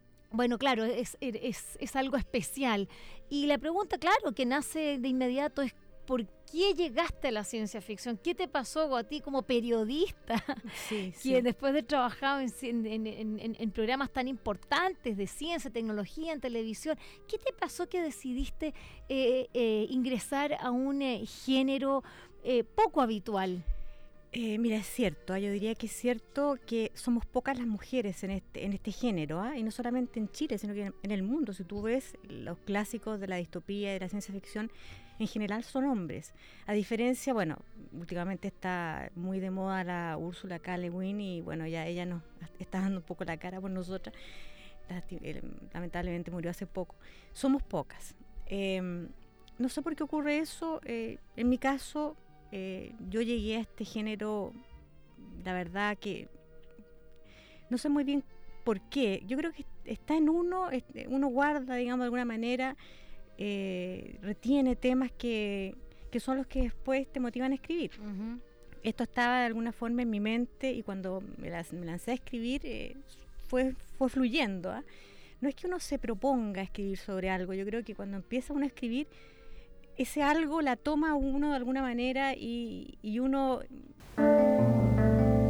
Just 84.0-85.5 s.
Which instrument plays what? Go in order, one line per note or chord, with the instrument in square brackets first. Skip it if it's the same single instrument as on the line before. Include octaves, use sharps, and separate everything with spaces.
[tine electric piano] A3 [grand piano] D4
[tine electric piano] C4
A#2
C2
A3
C4